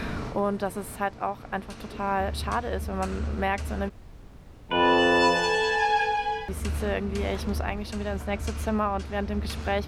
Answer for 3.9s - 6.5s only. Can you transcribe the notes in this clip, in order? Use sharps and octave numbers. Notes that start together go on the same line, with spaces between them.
F2 B4 A5
A4 G#5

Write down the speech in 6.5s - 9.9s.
Visite irgendwie, ey, ich muss eigentlich schon wieder ins nächste Zimmer und während dem Gespräch